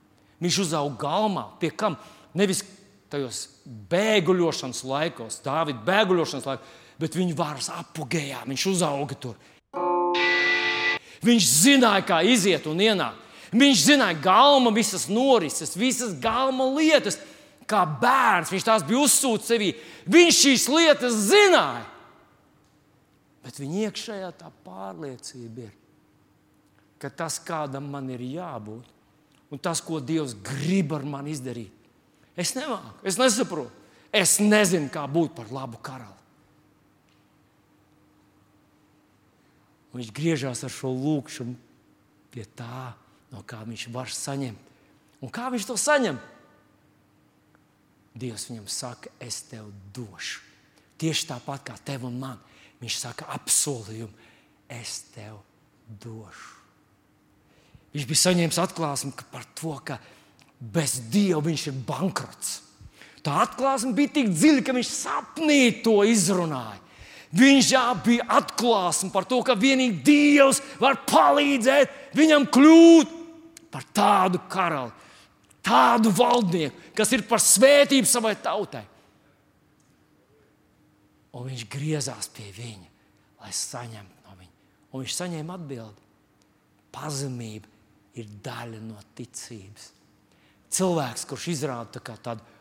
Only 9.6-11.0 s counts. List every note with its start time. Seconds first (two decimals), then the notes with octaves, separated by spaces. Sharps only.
9.73 F3 C#4
10.16 D3 A#3 B6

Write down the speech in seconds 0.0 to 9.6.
Viņš uzauga galmā, pie kam nevis tajos bēguļošanas laikos, Dāvida bēguļošanas laikos, bet viņa varas apgājā. Viņš uzauga tur.